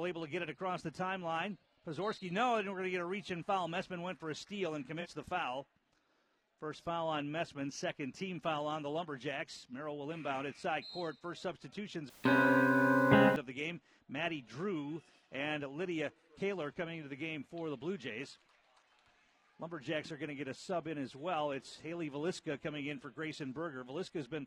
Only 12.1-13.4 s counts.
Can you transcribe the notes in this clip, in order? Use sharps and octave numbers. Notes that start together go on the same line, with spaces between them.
C3 C#4 B4 C5
C#3 G#3 C4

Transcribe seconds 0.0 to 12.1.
able to get it across the timeline. Pozorski, no, and we're going to get a reach and foul. Messman went for a steal and commits the foul. First foul on Messman, second team foul on the Lumberjacks. Merrill will inbound at side court. First substitutions